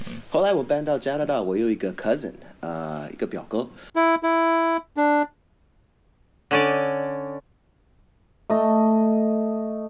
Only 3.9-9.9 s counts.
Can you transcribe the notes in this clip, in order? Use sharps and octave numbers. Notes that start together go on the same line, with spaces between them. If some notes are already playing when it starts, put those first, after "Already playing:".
E4
E4
D4
D3 C#4 D5
A3 D#5